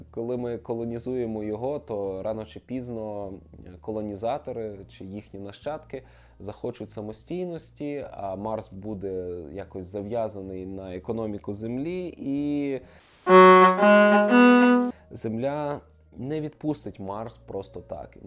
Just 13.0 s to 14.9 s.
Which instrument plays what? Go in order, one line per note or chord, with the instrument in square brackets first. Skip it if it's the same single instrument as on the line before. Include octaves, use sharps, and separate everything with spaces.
[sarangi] F#3
G#3
B3